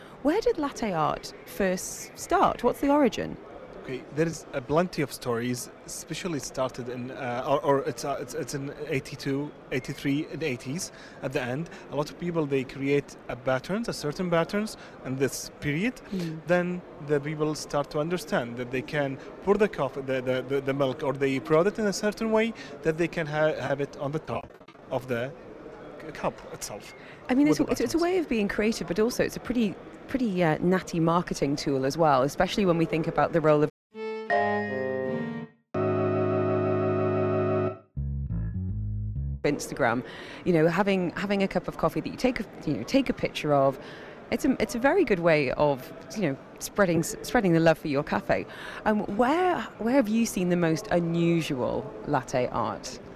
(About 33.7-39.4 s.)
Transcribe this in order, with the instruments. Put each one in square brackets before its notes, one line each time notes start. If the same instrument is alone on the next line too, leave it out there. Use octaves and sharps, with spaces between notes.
[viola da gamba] A3 A4
[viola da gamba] G#2 G#4 [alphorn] G#3 [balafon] D5 F5 [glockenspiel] A#6
[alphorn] C3
[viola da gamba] E2 D3 A#3
[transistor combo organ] G#2 D#3 C#4 F#4 D#5 E5
[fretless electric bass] C#2
A1
F#2
G#1
C#2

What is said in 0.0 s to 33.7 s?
where did latte art first start? What's the origin? Okay, there is a plenty of stories, especially started in, uh, or, or, it's, uh, it's, it's in 82, 83, and 80s. At the end, a lot of people they create a patterns, a certain patterns, in this period. Mm. Then the people start to understand that they can pour the coffee, the, the, the, the milk, or they pour it in a certain way that they can ha- have it on the top of the cup itself. I mean, it's, it's, it's, a way of being creative, but also it's a pretty pretty uh, natty marketing tool as well, especially when we think about the role of